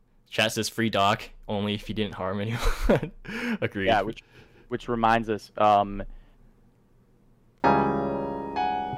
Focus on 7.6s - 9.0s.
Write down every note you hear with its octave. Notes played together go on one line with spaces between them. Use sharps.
C#2 C#3 E3 G3 G#5 A#5
F#5 G#5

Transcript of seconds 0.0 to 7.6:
Chat says free doc only if he didn't harm anyone. Agreed. Yeah, which which reminds us, um,